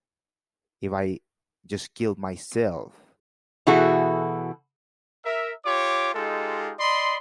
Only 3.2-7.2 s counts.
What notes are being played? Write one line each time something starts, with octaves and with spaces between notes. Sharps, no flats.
B2 E3 E4 F#4 G#4 A4
A#4 E5
F4 G4 C#5 D6
G#3 D#4 F4 G4 A4
D5 D#5 B5 C6